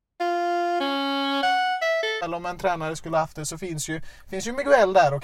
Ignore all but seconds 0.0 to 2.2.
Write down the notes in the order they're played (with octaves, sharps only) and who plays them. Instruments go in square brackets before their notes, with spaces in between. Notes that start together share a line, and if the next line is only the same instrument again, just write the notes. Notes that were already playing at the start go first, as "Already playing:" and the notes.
[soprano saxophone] F4
C#4
F#5
E5
A4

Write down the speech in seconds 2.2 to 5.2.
eller om en tränare skulle haft det så finns ju, finns ju Miguel där och